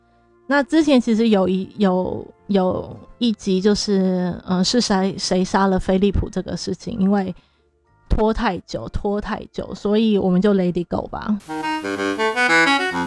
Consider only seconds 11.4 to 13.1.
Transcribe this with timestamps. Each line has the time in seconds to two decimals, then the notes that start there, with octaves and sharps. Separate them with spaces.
11.48 D#3
11.62 D#4
11.83 G2
11.97 G2
12.18 A3
12.35 B3
12.49 E3
12.66 C#4
12.79 F#4
12.92 F2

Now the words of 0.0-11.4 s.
那之前其实有一有有一集就是呃，是谁谁杀了菲利普这个事情，因为。拖太久，拖太久，所以我们就 Lady Go 吧。